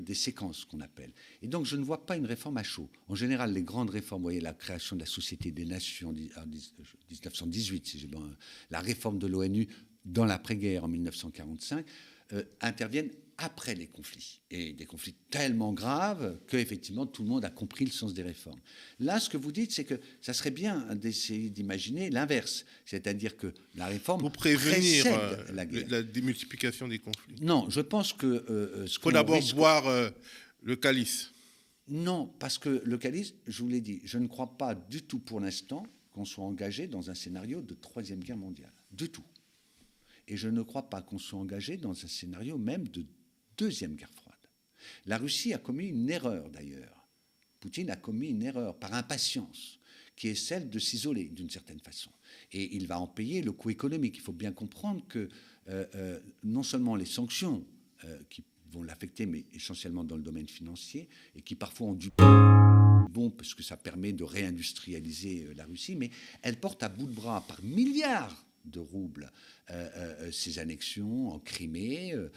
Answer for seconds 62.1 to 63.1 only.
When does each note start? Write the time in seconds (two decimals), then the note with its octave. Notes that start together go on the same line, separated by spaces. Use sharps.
62.19 G#2 C#4